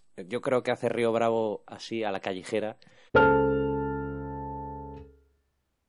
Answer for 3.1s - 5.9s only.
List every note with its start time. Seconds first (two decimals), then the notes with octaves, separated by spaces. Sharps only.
3.14 C#2 A4 C5 A5 F6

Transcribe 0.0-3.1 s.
Yo creo que hacer Río Bravo así a la callejera,